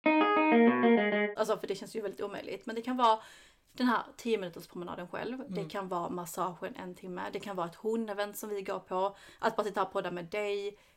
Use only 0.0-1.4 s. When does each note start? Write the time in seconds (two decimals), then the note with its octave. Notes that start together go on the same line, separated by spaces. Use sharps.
0.06 D#4
0.21 G#4
0.36 D#4
0.52 A#3
0.67 B2
0.83 A#3
0.97 G#3
1.12 G#3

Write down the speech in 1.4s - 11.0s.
Alltså för det känns ju väldigt omöjligt. Men det kan vara den här 10 minuters promenaden själv. Det kan vara massagen en timme. Det kan vara ett hundevent som vi går på. Att bara sitta och podda med dig.